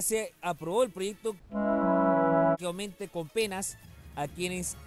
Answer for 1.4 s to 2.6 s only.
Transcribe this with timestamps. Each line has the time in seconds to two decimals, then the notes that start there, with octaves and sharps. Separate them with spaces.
1.51 G#3 C#4 E4 B4 E5
1.82 F#3
2.14 E3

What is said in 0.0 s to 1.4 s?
se aprobó el proyecto